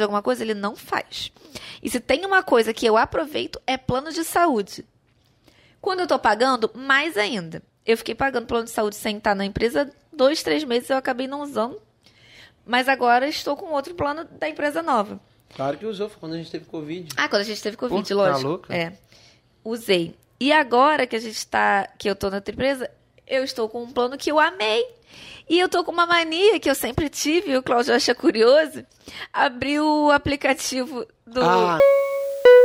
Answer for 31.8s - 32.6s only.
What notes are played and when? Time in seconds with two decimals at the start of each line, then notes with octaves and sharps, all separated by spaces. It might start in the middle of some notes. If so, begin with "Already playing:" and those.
Already playing: C#5
32.45 B4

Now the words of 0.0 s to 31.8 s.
de alguma coisa, ele não faz. E se tem uma coisa que eu aproveito, é plano de saúde. Quando eu tô pagando, mais ainda. Eu fiquei pagando plano de saúde sem estar na empresa dois, três meses, eu acabei não usando. Mas agora estou com outro plano da empresa nova. Claro que usou, foi quando a gente teve Covid. Ah, quando a gente teve Covid, Pô, tá lógico. louca? É. Usei. E agora que a gente tá. que eu tô na outra empresa, eu estou com um plano que eu amei. E eu tô com uma mania que eu sempre tive, o Cláudio acha curioso, abrir o aplicativo do, ah,